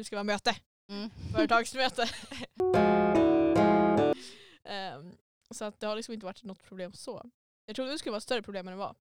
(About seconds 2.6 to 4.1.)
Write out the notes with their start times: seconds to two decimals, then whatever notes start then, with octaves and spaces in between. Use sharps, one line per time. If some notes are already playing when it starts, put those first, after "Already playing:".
Already playing: F#4
2.74 F3 G#3
3.15 D3 E4
3.56 F3 G#3
3.97 D3